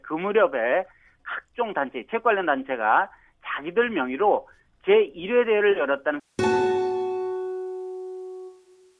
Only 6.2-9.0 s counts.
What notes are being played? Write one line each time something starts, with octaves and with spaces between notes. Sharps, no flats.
F#4 A5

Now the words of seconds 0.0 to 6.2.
그 무렵에 각종 단체, 책 관련 단체가 자기들 명의로 제1회 대회를 열었다는